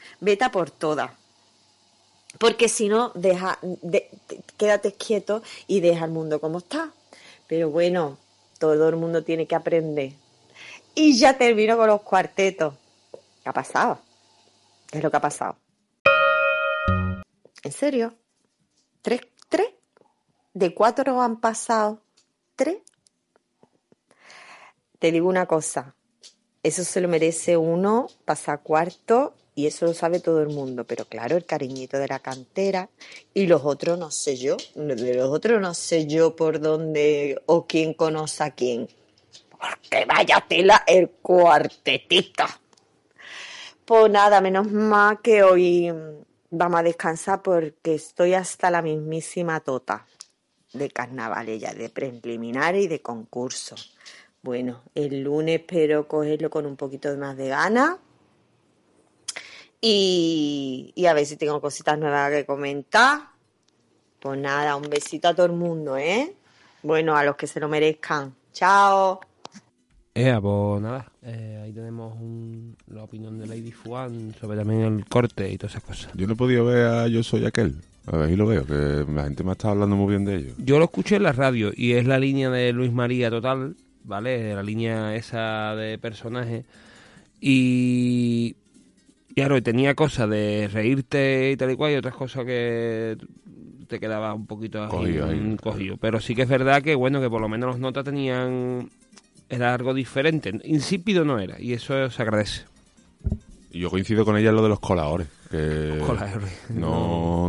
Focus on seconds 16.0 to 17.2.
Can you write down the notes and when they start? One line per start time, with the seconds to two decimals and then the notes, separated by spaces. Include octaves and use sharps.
16.06 C#5 D#5 F6
16.88 F#2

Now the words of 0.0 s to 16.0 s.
vete a por todas. Porque si no, deja, de- te- quédate quieto y deja el mundo como está. Pero bueno, todo el mundo tiene que aprender. Y ya termino con los cuartetos. ¿Qué ha pasado? ¿Qué es lo que ha pasado?